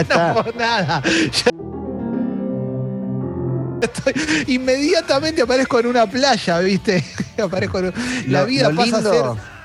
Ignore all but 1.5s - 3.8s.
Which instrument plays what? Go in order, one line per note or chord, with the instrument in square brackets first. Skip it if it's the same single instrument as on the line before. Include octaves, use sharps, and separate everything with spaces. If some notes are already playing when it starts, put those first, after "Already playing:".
Already playing: [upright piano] E3
E1 G4
G3 C#4
C4
E3 A#3
G3 C4
G3
C3
C3
G3
C3
F2 C#4
C#4
F1
E4
F4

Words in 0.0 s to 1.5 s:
no puedo nada. Ya